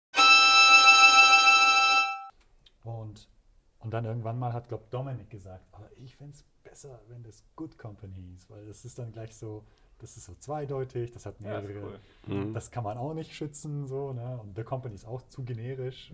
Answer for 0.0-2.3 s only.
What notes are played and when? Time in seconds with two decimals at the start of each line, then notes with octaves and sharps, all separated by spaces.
0.15 G5 E6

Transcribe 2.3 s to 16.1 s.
Und, und dann irgendwann mal hat, glaube Dominik gesagt, aber ich fände es besser, wenn das Good Company hieß, weil das ist dann gleich so, das ist so zweideutig, das hat Ja, mehrere, cool. Mhm. das kann man auch nicht schützen, so, ne? Und The Company ist auch zu generisch.